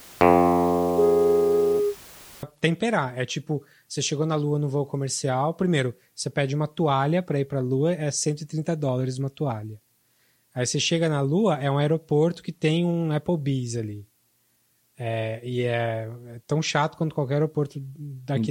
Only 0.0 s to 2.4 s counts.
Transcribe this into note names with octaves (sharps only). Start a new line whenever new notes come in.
F2
G#4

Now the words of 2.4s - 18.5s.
temperar. É tipo, você chegou na Lua no voo comercial, primeiro, você pede uma toalha pra ir pra Lua, é 130 dólares uma toalha. Aí você chega na Lua, é um aeroporto que tem um Applebee's ali. É, e é, é tão chato quanto qualquer aeroporto daqui